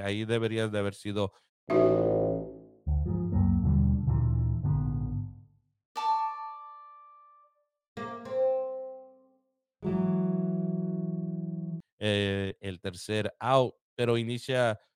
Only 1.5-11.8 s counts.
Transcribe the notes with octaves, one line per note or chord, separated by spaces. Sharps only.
A1 D#4 F#4 E5
D2
G#2 F3
C#2 F#2 F#3 A#3
D#2 B2 D3 G3
D2 A#2 D3 E3
A#1 G#2 D3 B3
D5 A5 C#6
A#3
C4
E3 F#3 G#3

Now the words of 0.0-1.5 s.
Ahí deberías de haber sido